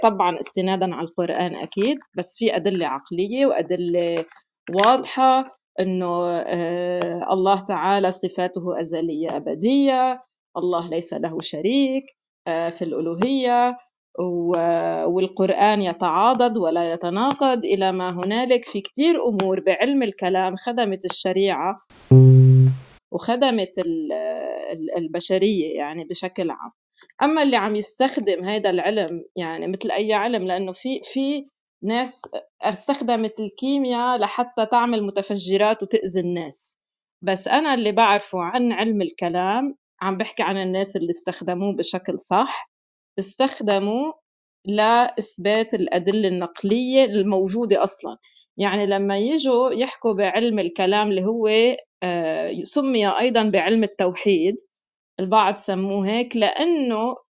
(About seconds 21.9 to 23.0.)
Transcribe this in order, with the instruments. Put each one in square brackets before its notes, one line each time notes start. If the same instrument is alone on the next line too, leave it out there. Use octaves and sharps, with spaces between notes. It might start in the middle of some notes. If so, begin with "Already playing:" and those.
[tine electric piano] C3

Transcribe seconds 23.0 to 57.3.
وخدمت ال- ال- البشرية يعني بشكل عام. أما اللي عم يستخدم هذا العلم يعني مثل أي علم لأنه في في ناس استخدمت الكيمياء لحتى تعمل متفجرات وتأذي الناس. بس أنا اللي بعرفه عن علم الكلام عم بحكي عن الناس اللي استخدموه بشكل صح استخدموا لإثبات الأدلة النقلية الموجودة أصلا. يعني لما يجوا يحكوا بعلم الكلام اللي هو آه، سمي أيضا بعلم التوحيد البعض سموه هيك لأنه